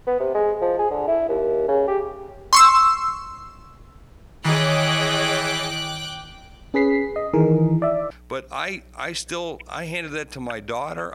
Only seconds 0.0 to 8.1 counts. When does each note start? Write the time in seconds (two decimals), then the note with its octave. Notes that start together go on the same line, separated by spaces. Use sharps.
0.07 B3
0.20 C3
0.35 G#3
0.61 F3
0.79 G#4
0.90 D3
1.08 E4
1.29 D#2
1.68 C#3
1.88 G4
2.53 C6 C#6 E6
4.45 D#3 E3 G#4 C#5 D#5 G5 D6 F#6
6.74 C#4 G#4 B4 B6 C7
7.16 D#5
7.33 D#3 E3 G#4 A#4
7.82 D5 E5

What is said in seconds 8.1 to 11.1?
but I I still I handed that to my daughter.